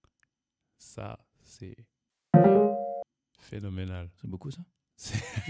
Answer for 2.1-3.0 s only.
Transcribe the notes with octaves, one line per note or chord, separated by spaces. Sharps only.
F3 A#4 C#5 F5
G3
G#3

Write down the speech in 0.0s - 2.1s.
Ça, c'est